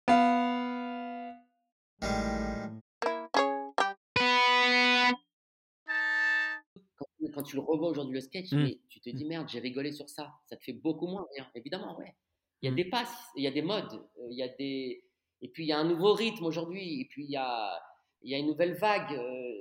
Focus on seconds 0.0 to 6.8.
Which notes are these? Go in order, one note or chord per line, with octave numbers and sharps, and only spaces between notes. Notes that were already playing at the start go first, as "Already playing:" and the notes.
B3 F5
A1 A2 D#3 G3 G#3
A#3 E4
C#4 G#4 C#5
G3 G4
B3 B4
D#4 A5